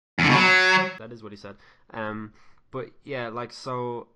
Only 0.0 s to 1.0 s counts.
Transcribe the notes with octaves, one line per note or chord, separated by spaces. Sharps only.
E2
D3
B2
F#3